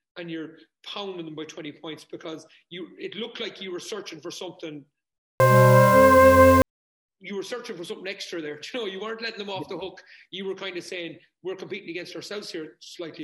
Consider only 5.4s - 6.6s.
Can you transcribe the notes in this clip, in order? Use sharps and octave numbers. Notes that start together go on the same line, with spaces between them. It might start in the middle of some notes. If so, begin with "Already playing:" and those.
Already playing: B2 C5
G3
F2
F2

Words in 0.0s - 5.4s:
and you're pounding them by 20 points because you it looked like you were searching for something.